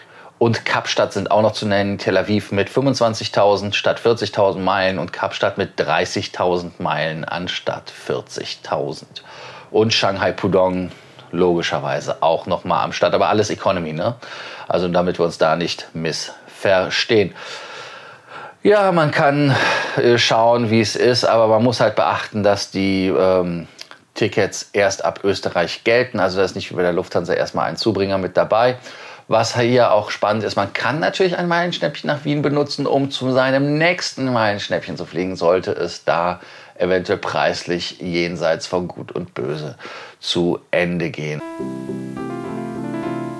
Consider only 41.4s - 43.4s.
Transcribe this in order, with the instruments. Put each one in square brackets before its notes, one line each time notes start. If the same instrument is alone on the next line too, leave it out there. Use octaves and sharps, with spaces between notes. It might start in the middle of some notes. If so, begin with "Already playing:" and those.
Already playing: [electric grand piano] E4
[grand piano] C3 E3 G3
C3 E3 G3
[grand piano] C3 E3 A3 [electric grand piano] G4
[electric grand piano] F4
[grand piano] C3 E3 A3 [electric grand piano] E4
[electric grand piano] F4
[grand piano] C3 E3 A3
[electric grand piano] D4
E4
[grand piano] C3 E3 A3 [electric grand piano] F4